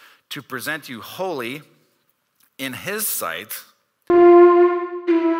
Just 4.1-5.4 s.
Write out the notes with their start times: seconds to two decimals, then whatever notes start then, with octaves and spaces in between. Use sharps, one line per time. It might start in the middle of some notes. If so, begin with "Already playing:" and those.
Already playing: F4
5.08 F4
5.11 E4